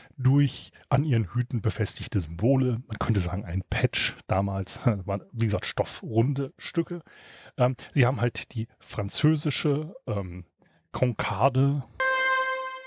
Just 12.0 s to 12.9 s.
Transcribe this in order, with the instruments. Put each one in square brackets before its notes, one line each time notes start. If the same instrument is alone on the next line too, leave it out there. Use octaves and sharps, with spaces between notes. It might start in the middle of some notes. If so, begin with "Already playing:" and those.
Already playing: [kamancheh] C5